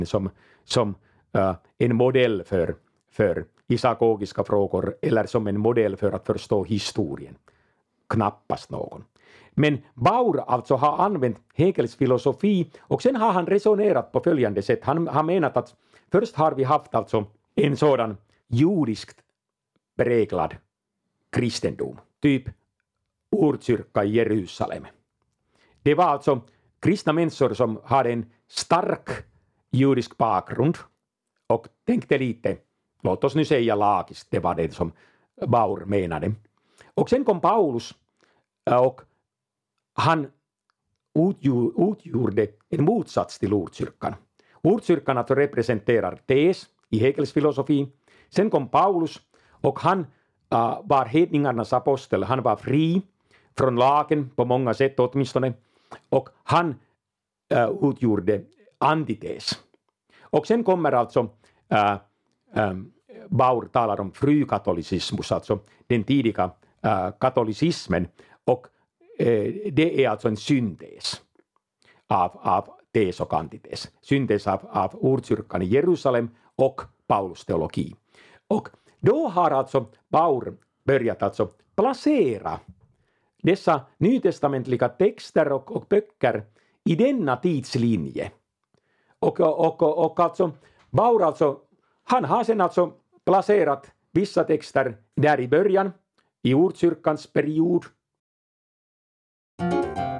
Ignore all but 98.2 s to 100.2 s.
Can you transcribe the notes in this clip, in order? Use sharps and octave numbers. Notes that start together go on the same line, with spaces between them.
B2 F3
C#4 D4 F4 G#4
D2 G4
D2 C3 F5 G5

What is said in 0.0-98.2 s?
som, som uh, en modell för, för isakogiska frågor eller som en modell för att förstå historien. Knappast någon. Men Baur alltså har använt Hegels filosofi och sen har han resonerat på följande sätt. Han har menat att först har vi haft alltså en sådan judiskt präglad kristendom, typ urkyrka i Jerusalem. Det var alltså kristna människor som hade en stark judisk bakgrund och tänkte lite låt oss nu säga lagiskt, det var det som Baur menade. Och sen kom Paulus äh, och han utgjorde en motsats till ordkyrkan. Ordkyrkan alltså representerar tes i Hegels filosofi. Sen kom Paulus och han äh, var hedningarnas apostel. Han var fri från lagen på många sätt åtminstone. Och han äh, utgjorde antites. Och sen kommer alltså Ähm, Baur talar om frykatolicismus, alltså den tidiga äh, katolicismen. Och äh, det är alltså en syntes av, av tes och antites. Syntes av, av ordkyrkan i Jerusalem och Paulus teologi. Och då har alltså Baur börjat alltså placera dessa nytestamentliga texter och, och böcker i denna tidslinje. Och, och, och, och alltså Baur alltså, han har sen alltså placerat vissa texter där i början, i ordkyrkans period,